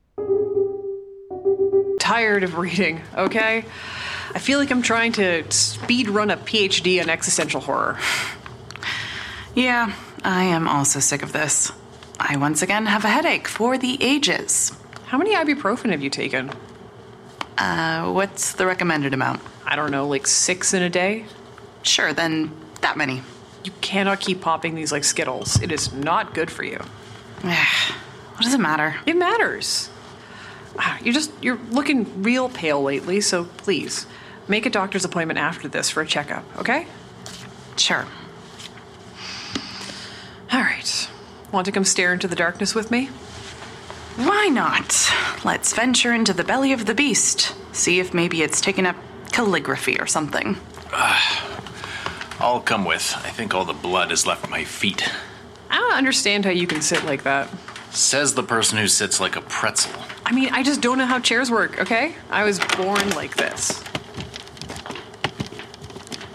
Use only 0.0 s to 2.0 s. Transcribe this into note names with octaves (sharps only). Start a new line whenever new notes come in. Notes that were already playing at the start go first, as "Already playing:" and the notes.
G#4
G4
G#4
G4
F#4
G4
G4
G4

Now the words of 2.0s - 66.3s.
tired of reading, okay? I feel like I'm trying to speed run a PhD in existential horror. Yeah, I am also sick of this. I once again have a headache for the ages. How many ibuprofen have you taken? Uh, what's the recommended amount? I don't know, like six in a day? Sure, then that many. You cannot keep popping these like Skittles. It is not good for you. what does it matter? It matters. Ah, You're just, you're looking real pale lately, so please make a doctor's appointment after this for a checkup, okay? Sure. All right. Want to come stare into the darkness with me? Why not? Let's venture into the belly of the beast. See if maybe it's taken up calligraphy or something. I'll come with. I think all the blood has left my feet. I don't understand how you can sit like that. Says the person who sits like a pretzel. I mean, I just don't know how chairs work, okay? I was born like this.